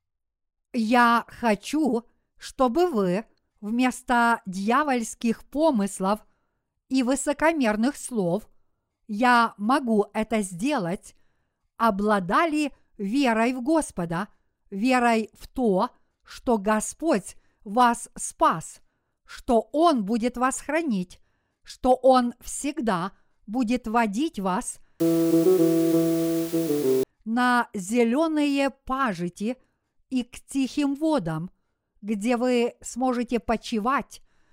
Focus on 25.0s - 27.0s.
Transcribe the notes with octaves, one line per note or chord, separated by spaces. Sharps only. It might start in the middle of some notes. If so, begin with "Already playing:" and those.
Already playing: E3
E3
F#3
E3
E3
E3
D3
C3